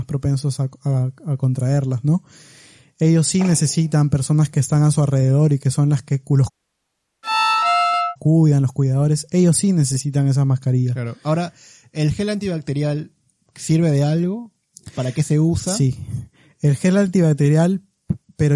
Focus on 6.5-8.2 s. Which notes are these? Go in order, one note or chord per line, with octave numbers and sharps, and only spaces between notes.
A5 A#5 E6
F5